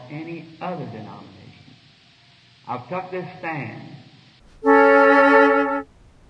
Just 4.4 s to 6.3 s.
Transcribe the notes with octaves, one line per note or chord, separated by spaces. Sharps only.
C#4 A4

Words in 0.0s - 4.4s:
any other denomination. I've took this stand